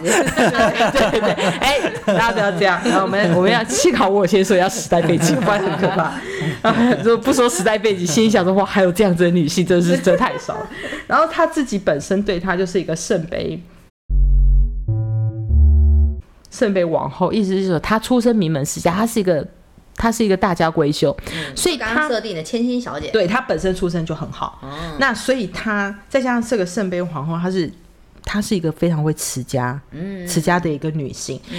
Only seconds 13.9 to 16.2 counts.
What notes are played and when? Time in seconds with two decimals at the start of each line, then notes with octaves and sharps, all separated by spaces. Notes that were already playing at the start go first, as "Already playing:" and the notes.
14.10 F#1
14.88 A2
15.49 D2